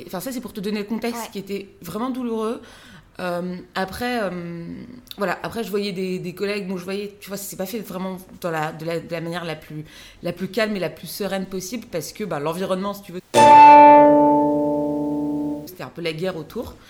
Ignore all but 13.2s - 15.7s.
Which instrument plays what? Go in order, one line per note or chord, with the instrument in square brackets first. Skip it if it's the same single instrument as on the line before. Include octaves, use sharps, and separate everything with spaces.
[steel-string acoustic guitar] D#2 D3 D4 D5 A5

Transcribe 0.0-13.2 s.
Enfin, ça, c'est pour te donner le contexte qui était vraiment douloureux. Euh, après, euh, voilà. Après, je voyais des, des, collègues. Bon, je voyais, tu vois, ça s'est pas fait vraiment dans la, de, la, de la manière la plus, la plus calme et la plus sereine possible parce que bah, l'environnement, si tu veux,